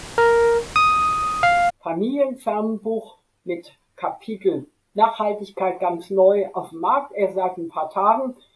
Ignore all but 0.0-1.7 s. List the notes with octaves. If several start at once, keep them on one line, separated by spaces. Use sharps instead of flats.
A#4
D#6
F5